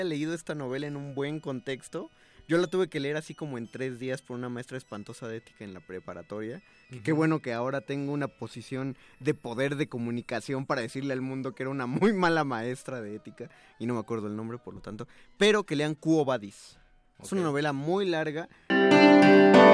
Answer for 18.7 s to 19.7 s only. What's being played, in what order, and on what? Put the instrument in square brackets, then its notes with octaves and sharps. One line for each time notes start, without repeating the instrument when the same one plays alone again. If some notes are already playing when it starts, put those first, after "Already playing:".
Already playing: [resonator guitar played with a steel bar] G3 [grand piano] C4 E4
[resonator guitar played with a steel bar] D4
G3
[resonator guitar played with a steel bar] A3 [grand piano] B3 D4